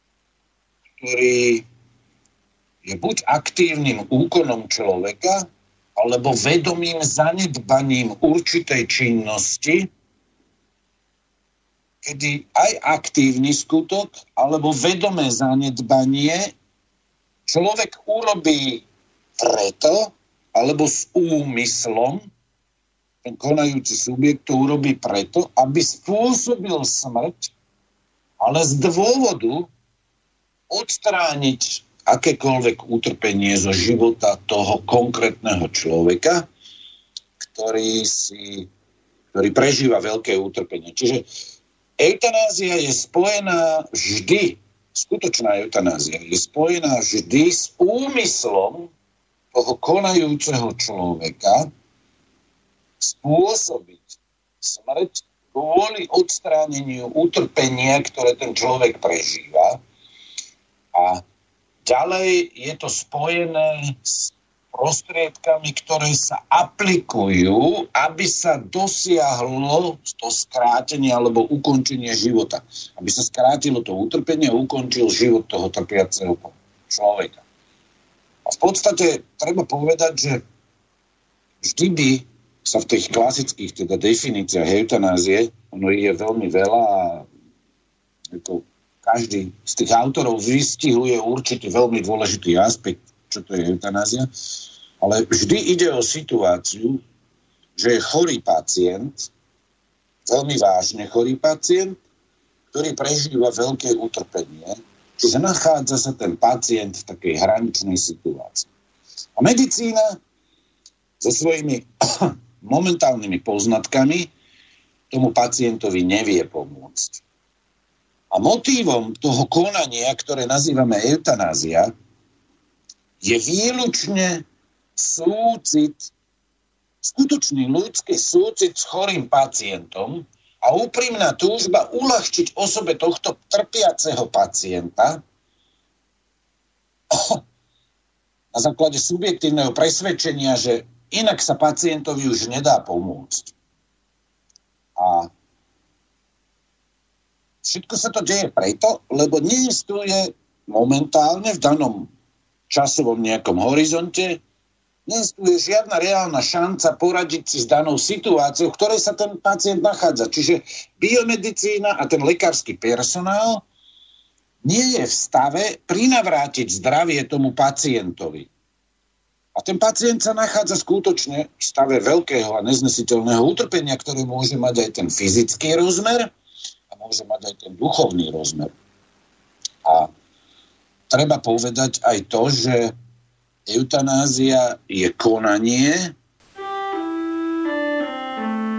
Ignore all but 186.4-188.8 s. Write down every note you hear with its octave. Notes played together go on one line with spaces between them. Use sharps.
G4
E4
D4
C4
A3